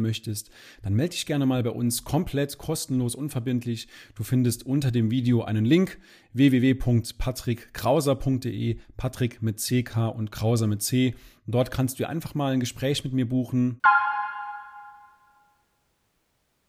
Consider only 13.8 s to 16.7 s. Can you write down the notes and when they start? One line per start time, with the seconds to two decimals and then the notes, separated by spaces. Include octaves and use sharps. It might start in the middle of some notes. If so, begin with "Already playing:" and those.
13.84 G#5 C6 F6